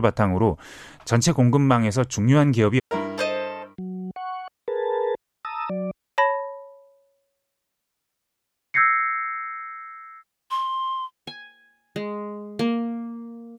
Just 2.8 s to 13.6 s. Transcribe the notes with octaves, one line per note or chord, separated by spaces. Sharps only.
G2 E4 A#4
A4 C5 D#5
F#3
F#5 C#6
G#4 A#4 B4 A5
A5 A#5 D#6 E6
F#3 D5
C#5 A5 B5 A#6
E6 G6 G#6 A#6 C7 C#7
C6
G#5
G#3
A#3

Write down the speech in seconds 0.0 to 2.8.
바탕으로 전체 공급망에서 중요한 기업이